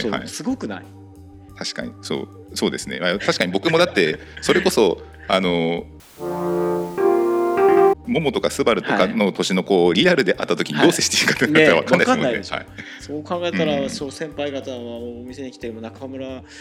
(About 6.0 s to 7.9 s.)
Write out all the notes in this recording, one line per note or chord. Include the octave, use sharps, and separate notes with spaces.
F2 D3 F3
C3 A#3 F4 G4
G4
F4
G4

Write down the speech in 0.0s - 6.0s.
そうそうそう、はい。すごくない？確かに。そうそうですね。あ確かに僕もだってそれこそあの